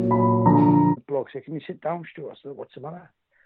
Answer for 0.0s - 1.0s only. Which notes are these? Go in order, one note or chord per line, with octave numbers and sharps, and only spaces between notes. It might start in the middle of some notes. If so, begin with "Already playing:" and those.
Already playing: A#2 F#3
B5
D3 F3 A#5